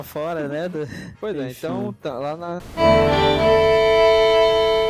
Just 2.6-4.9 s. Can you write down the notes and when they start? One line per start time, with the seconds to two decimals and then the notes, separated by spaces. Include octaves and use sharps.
2.77 E2 D3 A3 E4
3.09 D4 G4
3.39 E4 A4